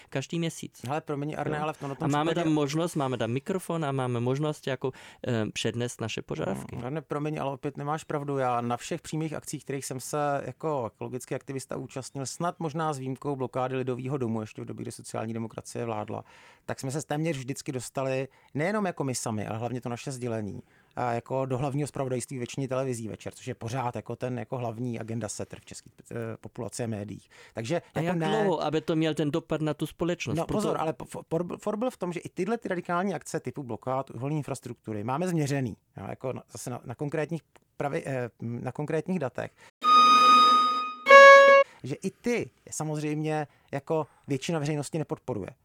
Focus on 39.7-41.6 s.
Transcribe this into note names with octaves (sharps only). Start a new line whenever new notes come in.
D#6
C#5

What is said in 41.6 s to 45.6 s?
že i ty samozřejmě jako většina veřejnosti nepodporuje.